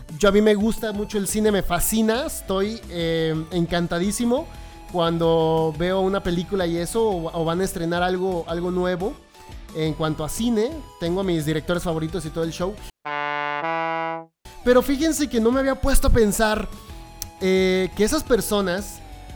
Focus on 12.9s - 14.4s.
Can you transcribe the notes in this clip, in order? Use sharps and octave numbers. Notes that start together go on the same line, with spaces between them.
D3
E3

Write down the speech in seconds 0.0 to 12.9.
Yo a mí me gusta mucho el cine, me fascina, estoy eh, encantadísimo cuando veo una película y eso o, van a estrenar algo, algo nuevo. En cuanto a cine, tengo a mis directores favoritos y todo el show.